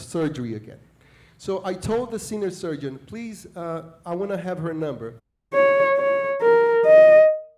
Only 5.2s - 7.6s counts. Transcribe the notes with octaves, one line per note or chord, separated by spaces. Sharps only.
C#5
C#5
A#4
D#5